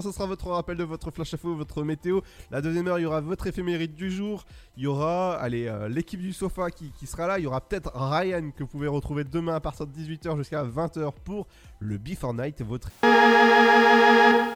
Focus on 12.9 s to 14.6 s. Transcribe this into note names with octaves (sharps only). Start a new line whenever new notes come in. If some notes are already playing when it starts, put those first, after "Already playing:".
A#3 G#4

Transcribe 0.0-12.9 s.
ce sera votre rappel de votre flash info, votre météo. La deuxième heure, il y aura votre éphémérite du jour. Il y aura, allez, euh, l'équipe du sofa qui, sera là. Il y aura peut-être Ryan que vous pouvez retrouver demain à partir de 18h jusqu'à 20h pour le Before Night, votre